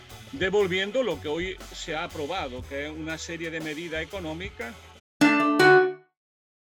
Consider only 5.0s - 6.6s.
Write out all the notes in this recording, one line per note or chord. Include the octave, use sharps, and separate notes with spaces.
A3 D4
A3
D3 F#4